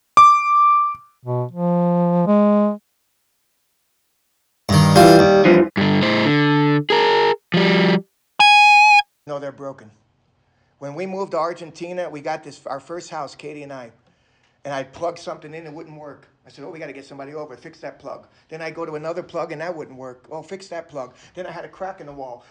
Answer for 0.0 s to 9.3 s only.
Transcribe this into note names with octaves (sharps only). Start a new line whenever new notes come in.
D6
B2
F3
G#3
G2 D#3
E3 G3 F4
D#2
G2 E3 F3
G2 D3
A2 C5
D3
G#4 A#4
F3 G3
G#5